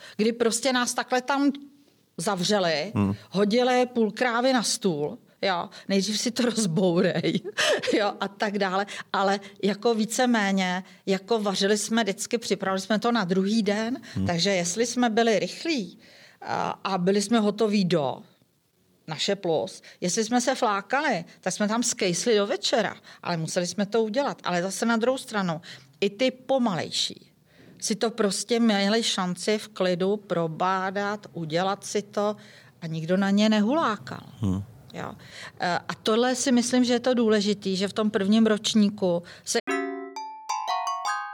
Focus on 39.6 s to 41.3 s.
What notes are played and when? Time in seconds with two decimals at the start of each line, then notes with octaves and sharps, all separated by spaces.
39.67 C#4 F#4 G4 F5 E6 B6
40.16 A5
40.49 G#5 A5 B5 C6
40.68 F5 F#5 A#5 C#6
40.87 C#6
41.05 G#5 C6 D#6 G6 G#6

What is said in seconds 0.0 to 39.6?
Kdy prostě nás takhle tam zavřeli, hmm. hodili půl krávy na stůl, jo, nejdřív si to rozbourej, jo, a tak dále, ale jako víceméně, jako vařili jsme vždycky, připravili jsme to na druhý den, hmm. takže jestli jsme byli rychlí a, a byli jsme hotoví do, naše plus. Jestli jsme se flákali, tak jsme tam skejsli do večera, ale museli jsme to udělat. Ale zase na druhou stranu, i ty pomalejší si to prostě měli šanci v klidu probádat, udělat si to a nikdo na ně nehulákal. Hmm. Jo. E, A tohle si myslím, že je to důležité, že v tom prvním ročníku se